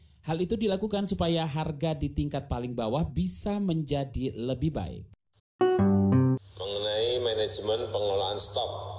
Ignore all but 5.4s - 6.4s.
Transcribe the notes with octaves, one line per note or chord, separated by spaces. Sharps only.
F#4
G2
C3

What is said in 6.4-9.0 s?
Mengenai manajemen pengelolaan stok